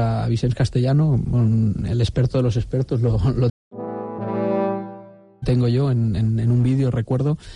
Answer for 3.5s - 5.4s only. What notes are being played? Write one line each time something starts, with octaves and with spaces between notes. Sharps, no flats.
A2 E3 G3 B3
A2 E3 G3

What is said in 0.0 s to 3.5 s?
a Vicente Castellano, el experto de los expertos, lo,